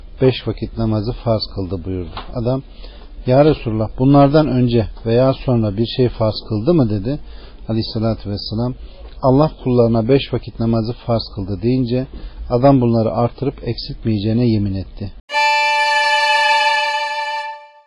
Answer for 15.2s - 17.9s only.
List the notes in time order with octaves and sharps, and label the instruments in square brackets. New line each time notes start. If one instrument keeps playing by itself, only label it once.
[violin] D5 A5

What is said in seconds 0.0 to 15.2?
beş vakit namazı farz kıldı buyurdu. Adam Ya Resulullah bunlardan önce veya sonra bir şey farz kıldı mı dedi. Aleyhissalatü vesselam Allah kullarına beş vakit namazı farz kıldı deyince adam bunları artırıp eksiltmeyeceğine yemin etti.